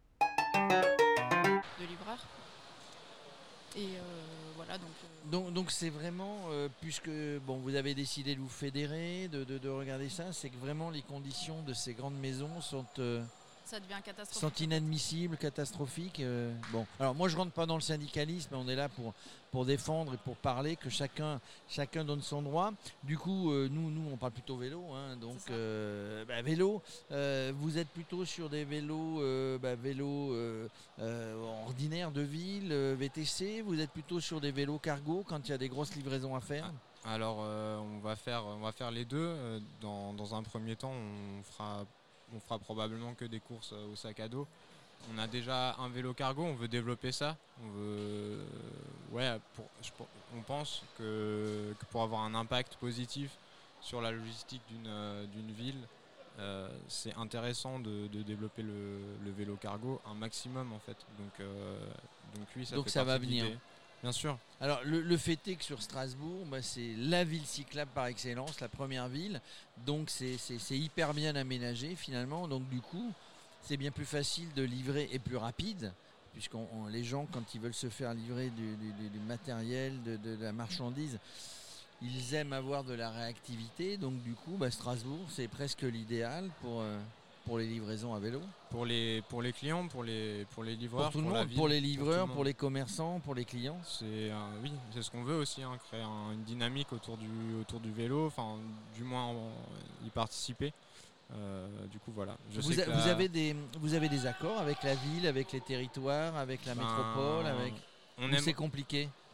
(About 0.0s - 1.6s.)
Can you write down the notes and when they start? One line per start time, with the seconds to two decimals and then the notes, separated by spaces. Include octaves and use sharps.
0.21 G#5
0.38 A5
0.54 G3
0.70 F#3
0.82 C#5
0.99 A#4
1.16 B2
1.31 F3
1.44 G3